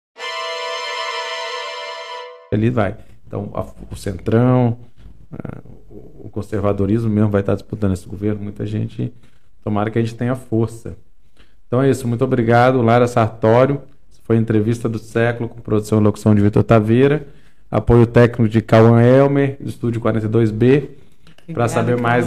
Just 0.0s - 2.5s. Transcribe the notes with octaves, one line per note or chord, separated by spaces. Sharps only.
A#4 B4 D5 E5 B5 C6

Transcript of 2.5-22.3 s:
ali vai. Então, a, o centrão, a, o conservadorismo mesmo vai estar disputando esse governo. Muita gente. Tomara que a gente tenha força então é isso, muito obrigado, Lara Sartório. Foi a entrevista do século com produção e locução de Vitor Taveira. Apoio técnico de Cauã Elmer, do Estúdio 42B. Para saber mais